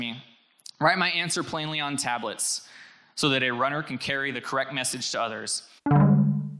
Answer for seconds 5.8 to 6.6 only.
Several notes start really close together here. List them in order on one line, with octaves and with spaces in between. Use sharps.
D4 D3 G3 G#3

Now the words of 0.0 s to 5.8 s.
me, Write my answer plainly on tablets so that a runner can carry the correct message to others.